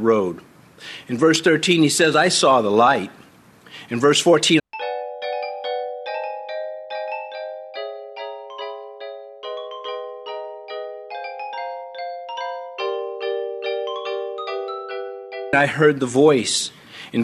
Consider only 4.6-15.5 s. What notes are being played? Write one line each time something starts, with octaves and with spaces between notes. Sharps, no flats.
A5
B4 D5 F#5 G#5
B4 D5 F#5 G5
G#5
G5
B4 D5 F#5
C5 D#5 G5 G#5
A5
G#5
C5 D#5 G5
C5 D#5 G5 G#5
G#5
A5
C5 D#5 G5
G#4 C#5 E5 G5
G#4 C#5 E5 G5 A#5
C6
G#4 C#5 E5 G5 B5
G#4 C#5 E5 G5
G#4 B4 D#5 G5 C6
C#6
C6
G#4 B4 D#5 G5 C6
G#4 B4 D#5 G5 A#5
G#4 B4 D#5 G5
C5 F5 G#5
G5
G#5
C5 F5 A#5
C5 F5
A#5
C5 F5 B5
G4 A#4 D5 G5 C6
G4 A#4 D5 G5
G4 A#4 D5 G5
C6
C#6
G4 A#4 D5 G5 D6
D#6
G4 B4 E5 G5 D6
E6
G4 B4 E5 G5 F#6
G4 B4 E5 G5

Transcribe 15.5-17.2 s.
I heard the voice. In